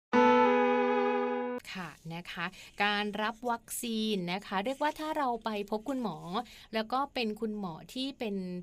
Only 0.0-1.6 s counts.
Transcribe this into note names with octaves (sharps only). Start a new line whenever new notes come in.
B3 A4
G#4